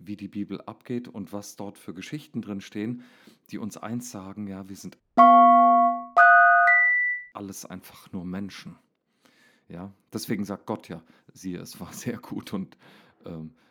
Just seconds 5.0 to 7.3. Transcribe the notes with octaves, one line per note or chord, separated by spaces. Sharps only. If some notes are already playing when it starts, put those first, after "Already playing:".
B3 F5 C#6
F5 D#6 F#6 G6
B6